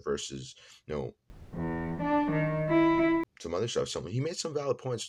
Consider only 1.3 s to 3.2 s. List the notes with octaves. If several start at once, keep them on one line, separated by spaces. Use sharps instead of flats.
E2
D4
D#3
E4